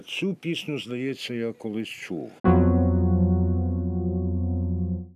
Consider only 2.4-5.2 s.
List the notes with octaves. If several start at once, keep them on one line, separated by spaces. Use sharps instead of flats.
F2 F3 F#3 B3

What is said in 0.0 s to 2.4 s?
Цю пісню, здається, я колись чув,